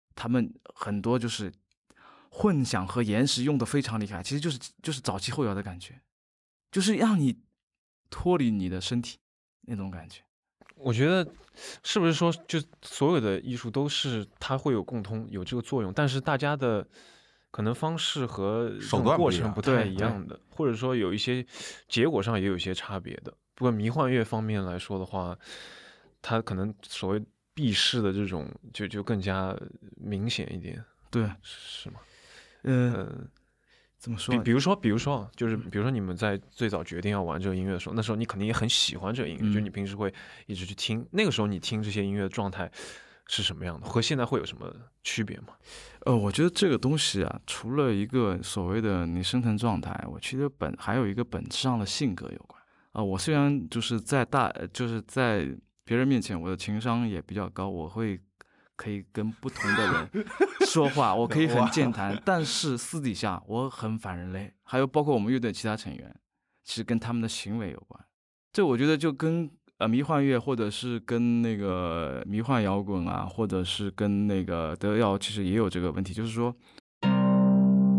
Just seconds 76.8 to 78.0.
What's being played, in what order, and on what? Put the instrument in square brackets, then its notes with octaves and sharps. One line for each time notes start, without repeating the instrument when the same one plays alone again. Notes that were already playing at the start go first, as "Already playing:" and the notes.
[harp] C3 G3 C4 A#4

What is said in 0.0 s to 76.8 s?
他们很多就是混响和延时用的非常厉害，其实就是就是早期后摇的感觉，就是让你脱离你的身体那种感觉。我觉得是不是说，就所有的艺术都是它会有共通，有这个作用，但是大家的可能方式和过程不太一样的，或者说有一些结果上也有一些差别的。不过迷幻乐方面来说的话，它可能所谓避世的这种就就更加明显一点，对，是吗？呃，嗯。怎么说啊？比比如说，比如说啊，就是比如说你们在最早决定要玩这个音乐的时候，那时候你肯定也很喜欢这个音乐，嗯就你平时会一直去听。那个时候你听这些音乐的状态是什么样的？和现在会有什么区别吗？呃，我觉得这个东西啊，除了一个所谓的你生存状态，我其实本还有一个本质上的性格有关啊、我虽然就是在大，呃就是在别人面前我的情商也比较高，我会可以跟不同的人说话，我可以很健谈，但是私底下我很反人类。还有包括我们乐队其他成员，其实跟他们的行为有关。这我觉得就跟呃迷幻乐，或者是跟那个迷幻摇滚啊，或者是跟那个德耀，其实也有这个问题，就是说